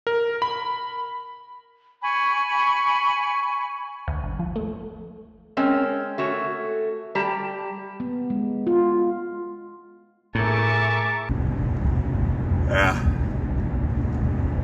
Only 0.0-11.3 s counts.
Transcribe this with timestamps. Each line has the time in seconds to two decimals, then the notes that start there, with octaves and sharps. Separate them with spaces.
0.07 A#4
0.42 B5
2.03 G#5 B5 C#6
4.08 D2
4.24 G1
4.39 F3
4.56 A3
5.57 G#3 C4 C#4 A#4
6.18 A3 F#4 C#5
7.15 G3 G4 A5 A#5
8.00 B3
8.30 G#3
8.67 F4
10.35 A2 G#4 A#4 E5 A5 C#6 D6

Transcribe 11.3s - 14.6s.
Yeah.